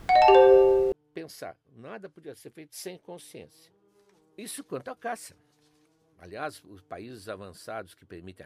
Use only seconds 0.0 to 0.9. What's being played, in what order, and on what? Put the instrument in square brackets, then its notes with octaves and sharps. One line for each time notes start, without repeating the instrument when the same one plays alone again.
[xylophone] F#5
D#5
A5
G4
C5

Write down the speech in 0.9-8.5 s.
pensar, nada podia ser feito sem consciência. Isso quanto à caça. Aliás, os países avançados que permitem